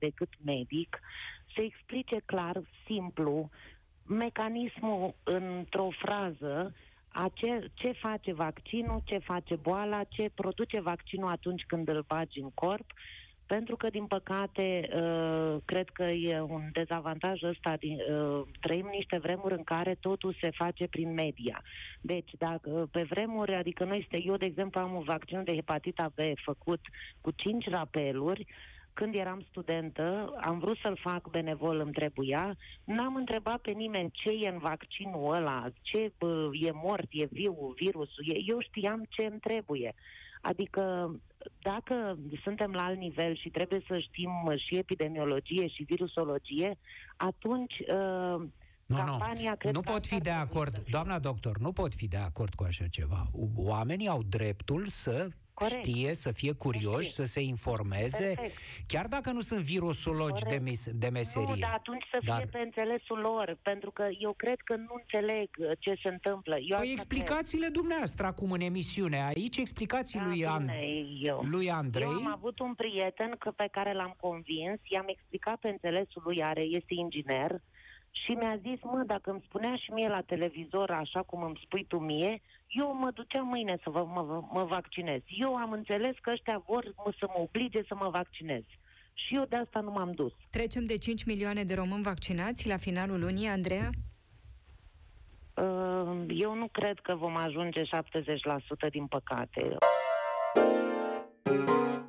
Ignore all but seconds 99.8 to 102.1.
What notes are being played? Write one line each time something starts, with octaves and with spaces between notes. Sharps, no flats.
C5 D5 E5 F5 A#5
A#3 C4 D#4 F4 A4 D5
C#3 G3
C#3 B3 A#4 C6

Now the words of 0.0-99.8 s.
decât medic, să explice clar, simplu, mecanismul într-o frază a ce, ce face vaccinul, ce face boala, ce produce vaccinul atunci când îl bagi în corp pentru că, din păcate, uh, cred că e un dezavantaj ăsta. Din, uh, trăim niște vremuri în care totul se face prin media. Deci, dacă pe vremuri, adică noi este, eu, de exemplu, am un vaccin de hepatita B făcut cu 5 rapeluri, când eram studentă, am vrut să-l fac benevol, îmi trebuia, n-am întrebat pe nimeni ce e în vaccinul ăla, ce bă, e mort, e viu, virusul, e, eu știam ce îmi trebuie. Adică dacă suntem la alt nivel și trebuie să știm și epidemiologie și virusologie, atunci uh, nu, Campania, nu, nu pot fi de acord, doamna doctor, nu pot fi de acord cu așa ceva. Oamenii au dreptul să Corect. știe, să fie curioși, să se informeze, Perfect. chiar dacă nu sunt virusologi de, mis- de meserie. Nu, dar atunci să fie dar... pe înțelesul lor, pentru că eu cred că nu înțeleg uh, ce se întâmplă. Eu păi explicațiile cred. dumneavoastră acum în emisiune, aici explicații da, lui, An... eu. lui Andrei. Eu am avut un prieten că pe care l-am convins, i-am explicat pe înțelesul lui, are, este inginer, și mi-a zis, mă, dacă îmi spunea și mie la televizor, așa cum îmi spui tu mie, eu mă duceam mâine să vă, mă, mă vaccinez. Eu am înțeles că ăștia vor mă, să mă oblige să mă vaccinez. Și eu de asta nu m-am dus. Trecem de 5 milioane de români vaccinați la finalul lunii, Andreea? Uh, eu nu cred că vom ajunge 70% din păcate.